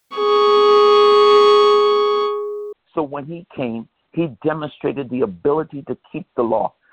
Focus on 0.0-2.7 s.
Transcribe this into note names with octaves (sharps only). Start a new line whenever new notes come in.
G#4 C#6